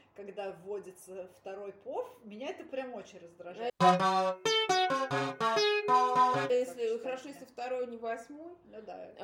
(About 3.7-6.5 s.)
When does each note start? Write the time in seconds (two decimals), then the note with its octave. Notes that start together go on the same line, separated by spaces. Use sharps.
3.80 F3
4.00 F#3
4.45 A4
4.69 F#4
4.90 C4
5.11 C3
5.40 A3
5.56 G#4
5.88 B3
6.15 B3
6.34 C3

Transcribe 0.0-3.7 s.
когда вводится второй пов, меня это прям очень раздражает.